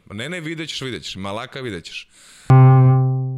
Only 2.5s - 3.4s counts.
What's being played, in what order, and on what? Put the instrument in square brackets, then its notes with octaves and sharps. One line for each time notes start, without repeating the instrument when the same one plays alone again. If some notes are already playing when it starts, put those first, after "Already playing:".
Already playing: [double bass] C3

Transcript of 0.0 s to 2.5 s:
Ma ne, ne, vidjet ćeš, vidjet ćeš, malaka vidjet ćeš.